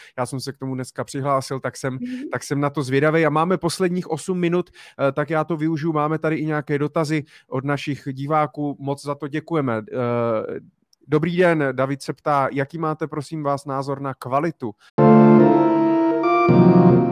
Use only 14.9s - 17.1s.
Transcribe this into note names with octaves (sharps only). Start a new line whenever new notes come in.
D3 A3 F4 A4 C5
E4 A#4
F4 D6
C3 D#3 F3 F#3 A#3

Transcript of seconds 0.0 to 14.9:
Já jsem se k tomu dneska přihlásil, tak jsem, mm-hmm. tak jsem na to zvědavý a máme posledních 8 minut, eh, tak já to využiju. Máme tady i nějaké dotazy od našich diváků. Moc za to děkujeme. Eh, dobrý den, David se ptá, jaký máte, prosím vás, názor na kvalitu